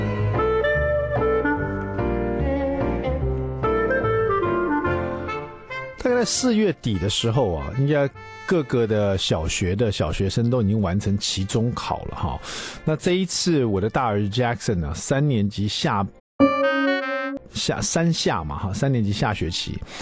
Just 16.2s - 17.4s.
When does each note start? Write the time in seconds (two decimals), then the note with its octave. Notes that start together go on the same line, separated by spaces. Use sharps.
16.40 C#4 D5
16.63 D#4
16.87 F#4
17.01 C4